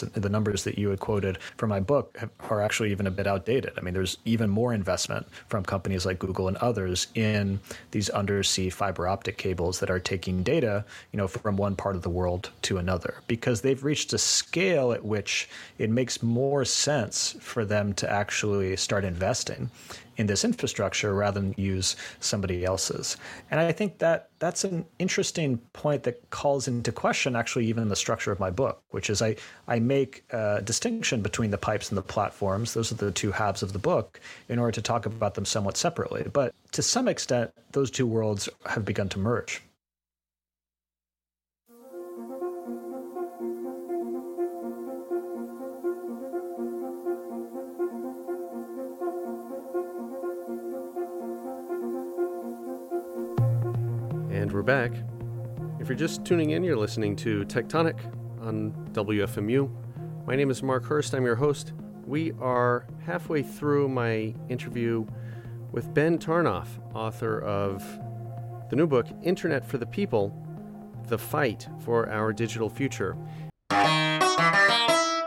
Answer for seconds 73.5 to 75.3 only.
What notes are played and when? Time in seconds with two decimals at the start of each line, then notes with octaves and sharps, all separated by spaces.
73.70 G2
73.84 D#3
74.21 F#4
74.38 E3
74.53 G3
74.68 A#3
74.88 E4